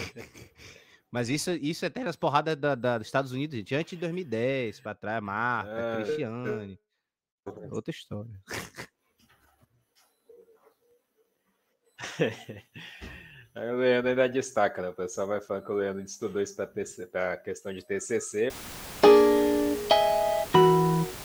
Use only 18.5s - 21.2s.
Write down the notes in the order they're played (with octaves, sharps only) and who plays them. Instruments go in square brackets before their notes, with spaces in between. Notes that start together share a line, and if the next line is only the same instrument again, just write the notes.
[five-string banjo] A#3 G#4 [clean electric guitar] D4
[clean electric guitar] D#5 E5 G#5
[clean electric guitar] E3 B5 [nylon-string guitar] F#4 A#4